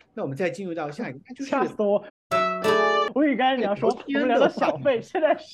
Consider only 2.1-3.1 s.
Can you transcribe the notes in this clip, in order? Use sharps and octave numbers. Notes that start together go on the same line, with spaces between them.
F#3 E5
A3 E4 G#4 D5